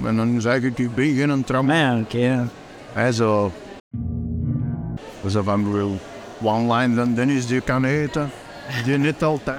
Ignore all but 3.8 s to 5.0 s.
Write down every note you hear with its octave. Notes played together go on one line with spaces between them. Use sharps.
A#1 E2 A#2 A#3
B2 D3
A1 A#2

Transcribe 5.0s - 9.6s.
zo van, one line, de Dennis die kan eten. Die niet altijd.